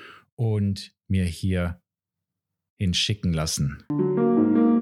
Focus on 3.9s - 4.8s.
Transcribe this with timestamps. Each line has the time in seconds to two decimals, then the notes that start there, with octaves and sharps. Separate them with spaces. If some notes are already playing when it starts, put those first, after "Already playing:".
Already playing: D3
3.99 F#3
4.17 A#3
4.37 G#2
4.55 A#3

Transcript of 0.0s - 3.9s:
und mir hier hinschicken lassen.